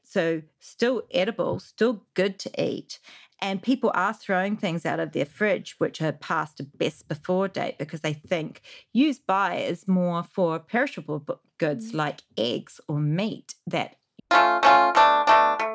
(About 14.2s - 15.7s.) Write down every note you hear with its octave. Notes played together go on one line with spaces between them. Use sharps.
A3 C#4 F4
A3 C#4 F4
B2 A3 D4
B2 A3 D4
A3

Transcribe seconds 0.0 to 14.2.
So, still edible, still good to eat. And people are throwing things out of their fridge which are past a best before date because they think used by is more for perishable goods like eggs or meat that,